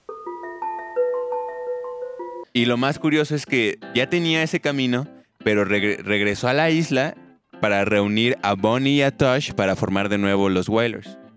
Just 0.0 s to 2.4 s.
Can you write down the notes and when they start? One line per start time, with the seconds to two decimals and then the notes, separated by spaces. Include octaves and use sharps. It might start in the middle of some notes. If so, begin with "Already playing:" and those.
0.09 A4
0.26 F4
0.43 E5
0.62 A5
0.79 E5
0.96 B4
1.14 C6
1.32 A5
1.49 E5
1.67 B4
1.84 C6
2.02 C5
2.19 F4